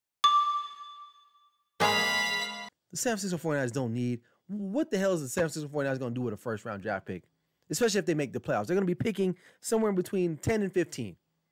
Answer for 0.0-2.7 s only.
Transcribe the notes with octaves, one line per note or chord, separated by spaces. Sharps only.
D6
G#3 A#3 F5 B5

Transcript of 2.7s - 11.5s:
The San Francisco 49ers don't need. What the hell is the San Francisco 49ers going to do with a first round draft pick? Especially if they make the playoffs. They're going to be picking somewhere between 10 and 15